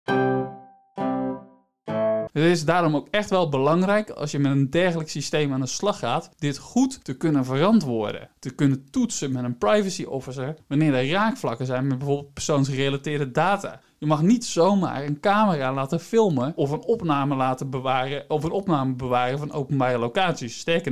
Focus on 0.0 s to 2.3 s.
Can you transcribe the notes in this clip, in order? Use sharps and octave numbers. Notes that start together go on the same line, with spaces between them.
C2 C3 G3 G5
C2 C3 G3
A2 E3 A3